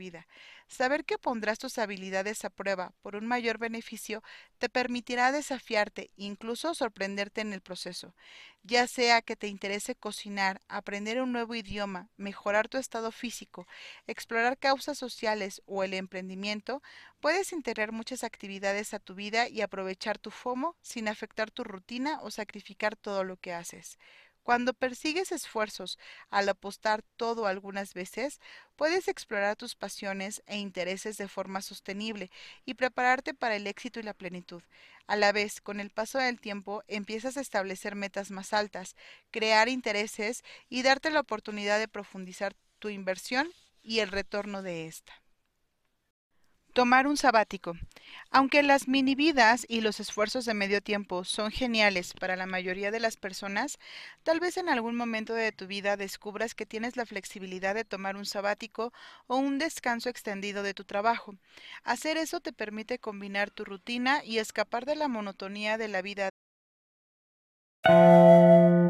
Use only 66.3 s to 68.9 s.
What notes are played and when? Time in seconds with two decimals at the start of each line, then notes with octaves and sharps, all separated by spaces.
67.86 F3 E5 F#5